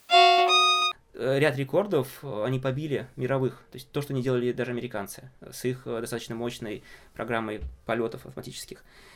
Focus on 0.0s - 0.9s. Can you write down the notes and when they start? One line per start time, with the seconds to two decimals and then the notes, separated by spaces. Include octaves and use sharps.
0.10 F#4 F5
0.48 D#6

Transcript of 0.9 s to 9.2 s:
ряд рекордов э, они побили мировых. То есть то, что не делали даже американцы с их достаточно мощной программой полетов автоматических.